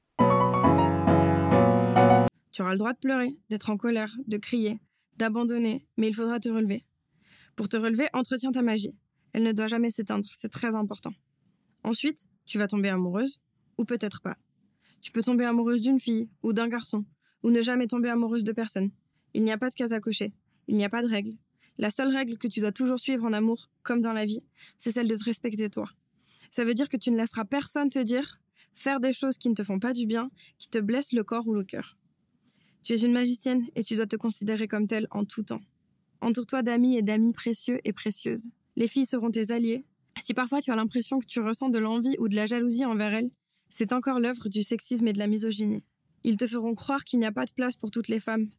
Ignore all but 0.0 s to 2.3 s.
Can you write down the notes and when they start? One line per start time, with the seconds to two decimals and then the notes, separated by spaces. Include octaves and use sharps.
0.19 B2 F#3 B3 B5
0.30 C#6
0.40 B5
0.54 C#6
0.63 F#2 C#3 E3 B5
0.78 A#5
1.07 F#2 C#3 E3
1.51 A#2 F#3 B3
1.96 A#2 F#3 B3 F#5
2.10 F#5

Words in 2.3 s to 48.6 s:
Tu auras le droit de pleurer, d'être en colère, de crier, d'abandonner, mais il faudra te relever. Pour te relever, entretiens ta magie. Elle ne doit jamais s'éteindre, c'est très important. Ensuite, tu vas tomber amoureuse, ou peut-être pas. Tu peux tomber amoureuse d'une fille, ou d'un garçon, ou ne jamais tomber amoureuse de personne. Il n'y a pas de case à cocher. Il n'y a pas de règle. La seule règle que tu dois toujours suivre en amour, comme dans la vie, c'est celle de te respecter toi. Ça veut dire que tu ne laisseras personne te dire faire des choses qui ne te font pas du bien, qui te blessent le corps ou le cœur. Tu es une magicienne et tu dois te considérer comme telle en tout temps. Entoure-toi d'amis et d'amis précieux et précieuses. Les filles seront tes alliés. Si parfois tu as l'impression que tu ressens de l'envie ou de la jalousie envers elles, c'est encore l'œuvre du sexisme et de la misogynie. Ils te feront croire qu'il n'y a pas de place pour toutes les femmes.